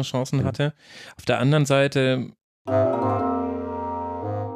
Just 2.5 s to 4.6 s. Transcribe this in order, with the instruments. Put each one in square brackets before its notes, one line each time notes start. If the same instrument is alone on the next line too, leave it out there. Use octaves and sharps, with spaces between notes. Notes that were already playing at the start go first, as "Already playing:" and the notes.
[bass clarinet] G#2 [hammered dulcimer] C3
[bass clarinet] A#2
[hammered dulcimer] A#3
[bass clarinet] G#2 [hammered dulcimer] C4
[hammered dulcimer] A#3
[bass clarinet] F2 [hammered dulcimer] C4
[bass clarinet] G#2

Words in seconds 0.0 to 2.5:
Chancen genau. hatte. Auf der anderen Seite,